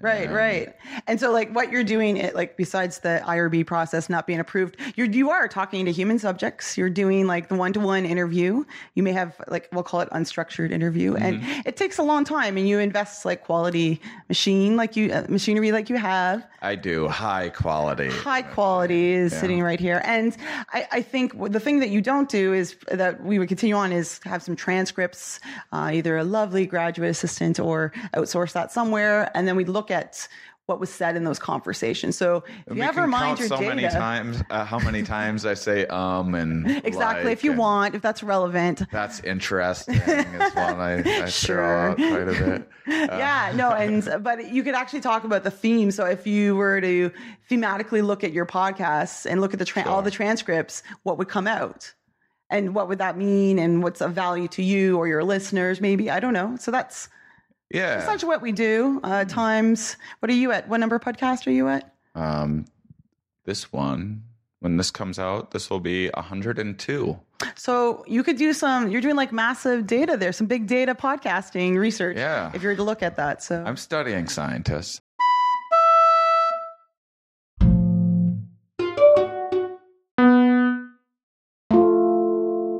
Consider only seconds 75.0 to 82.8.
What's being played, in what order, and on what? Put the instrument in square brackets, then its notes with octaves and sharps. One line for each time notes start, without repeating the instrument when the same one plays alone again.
[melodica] B5
E5
[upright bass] A2 F3
[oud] F4
D5
F#4
F#4
[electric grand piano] B3
[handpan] A3 F4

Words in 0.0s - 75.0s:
Right, And- right. And so like what you're doing it like besides the IRB process not being approved, you're you are talking to human subjects. You're doing like the one-to-one interview. You may have like we'll call it unstructured interview and it takes a long time and you invest like quality machine like you uh, machinery like you have. I do high quality. high quality is sitting right here. And I, I think the thing that you don't do is that we would continue on is have some transcripts, uh, either a lovely graduate assistant or outsource that somewhere. And then we'd look at what was said in those conversations. So if you we ever can mind your so data. many times uh, how many times I say um and Exactly. like if you want, if that's relevant. That's interesting. is one I, I Sure. throw out quite a bit. yeah, no, and but you could actually talk about the theme. So if you were to thematically look at your podcasts and look at the tra- all the transcripts, what would come out? And what would that mean? And what's of value to you or your listeners? Maybe I don't know. So that's Yeah. essentially what we do. Uh, times what are you at? What number podcast are you at? Um, this one, when this comes out, this will be 102. So you could do some. You're doing like massive data there, some big data podcasting research. Yeah. If you were to look at that, so I'm studying scientists.